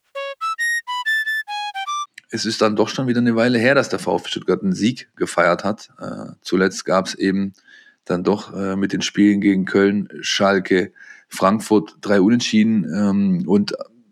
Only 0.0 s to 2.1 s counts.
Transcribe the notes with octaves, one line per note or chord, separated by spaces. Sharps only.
C#5
E6
A#6
B5
A6
A6
G#5
G5
D6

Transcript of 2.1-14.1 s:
es ist dann doch schon wieder eine Weile her, dass der VfB Stuttgart einen Sieg gefeiert hat. Äh, zuletzt gab es eben dann doch äh, mit den Spielen gegen Köln, Schalke, Frankfurt drei Unentschieden ähm, und